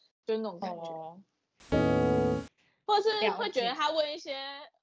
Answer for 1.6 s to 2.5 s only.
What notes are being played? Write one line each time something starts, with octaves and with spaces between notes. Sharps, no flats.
D#2 A2 A3 B3 C#4 D#5